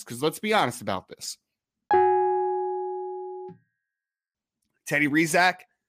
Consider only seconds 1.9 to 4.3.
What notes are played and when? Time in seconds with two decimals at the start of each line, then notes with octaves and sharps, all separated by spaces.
1.91 F#4 G#5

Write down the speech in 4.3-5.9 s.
Teddy Rezac,